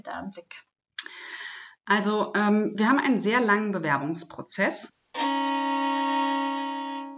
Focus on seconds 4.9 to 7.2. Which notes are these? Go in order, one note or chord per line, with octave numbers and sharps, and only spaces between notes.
C#4 D#4